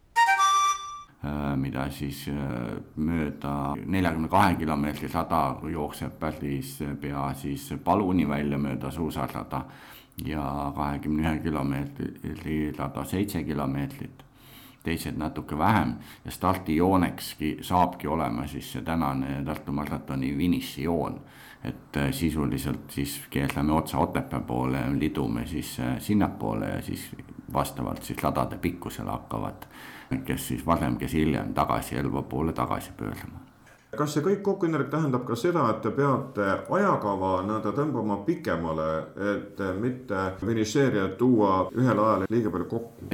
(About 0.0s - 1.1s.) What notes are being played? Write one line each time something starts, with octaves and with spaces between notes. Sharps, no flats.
A#5
G5
D6